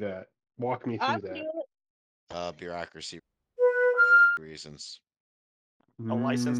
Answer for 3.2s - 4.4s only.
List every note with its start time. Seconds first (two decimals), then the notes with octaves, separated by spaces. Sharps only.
3.59 B4
3.96 F6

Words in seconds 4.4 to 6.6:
reasons. A license